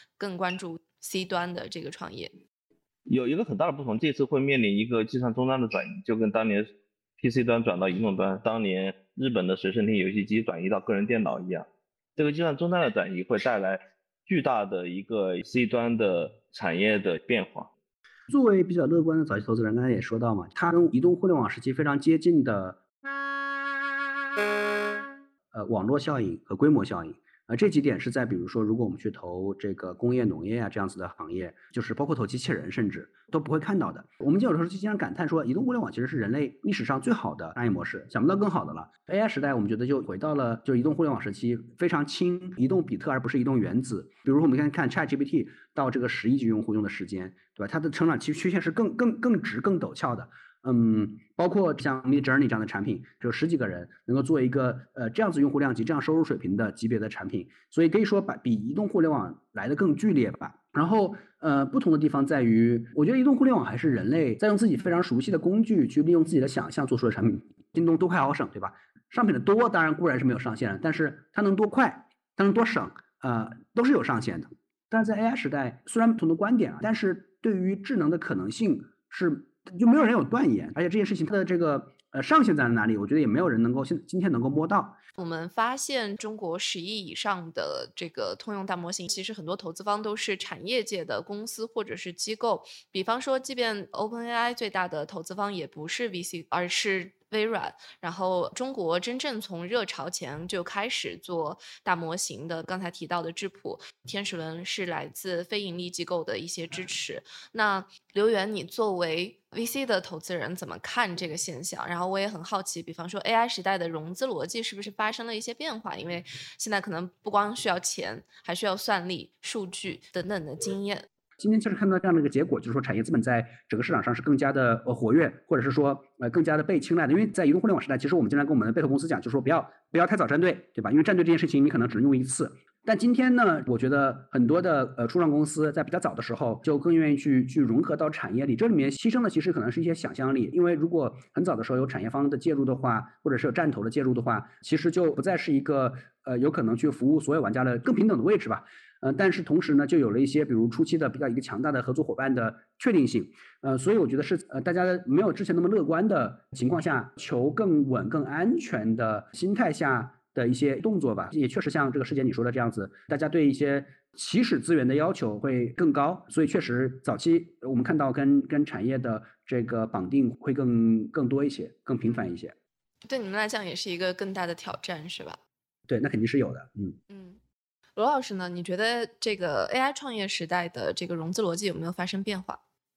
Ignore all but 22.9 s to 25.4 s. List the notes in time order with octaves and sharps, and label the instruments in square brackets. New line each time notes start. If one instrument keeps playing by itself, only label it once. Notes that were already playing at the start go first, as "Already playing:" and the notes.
[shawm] C#4
[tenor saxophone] G#3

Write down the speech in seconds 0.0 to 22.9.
更关注 C 端的这个创业，有一个很大的不同，这次会面临一个计算终端的转移，就跟当年。PC 端转到移动端，当年日本的随身听游戏机转移到个人电脑一样，这个计算终端的转移会带来 巨大的一个 C 端的产业的变化。作为比较乐观的早期投资人，刚才也说到嘛，它跟移动互联网时期非常接近的